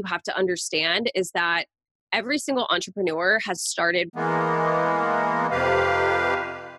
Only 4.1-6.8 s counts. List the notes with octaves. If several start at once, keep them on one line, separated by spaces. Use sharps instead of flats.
E3 G#3 A#3 B3
F2 C3 G4 B4 F5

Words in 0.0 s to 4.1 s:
you have to understand is that every single entrepreneur has started